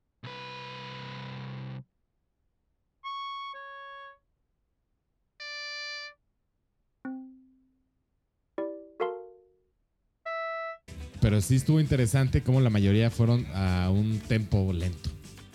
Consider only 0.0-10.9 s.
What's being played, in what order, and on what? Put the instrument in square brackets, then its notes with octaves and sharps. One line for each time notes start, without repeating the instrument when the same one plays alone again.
[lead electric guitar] C2 B4
[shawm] C#6
C#5
[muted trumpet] D5
[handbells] C4
E4 G4 D5
F#4 A4 A#4 F5 A5 C6
[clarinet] E5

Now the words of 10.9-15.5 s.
Pero sí estuvo interesante como la mayoría fueron a un tempo lento.